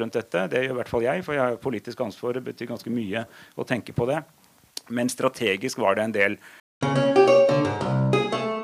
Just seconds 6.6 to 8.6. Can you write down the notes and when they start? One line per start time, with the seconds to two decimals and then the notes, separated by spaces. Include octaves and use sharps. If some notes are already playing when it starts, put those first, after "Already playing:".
6.82 C#3
6.95 C#4
7.16 G4
7.27 C#5
7.49 D3
7.65 G#2
7.81 C2
8.13 G#4
8.32 A3